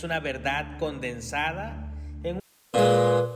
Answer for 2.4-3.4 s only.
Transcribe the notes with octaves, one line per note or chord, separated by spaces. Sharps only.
A#2 G#3 B4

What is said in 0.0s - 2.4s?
una verdad condensada en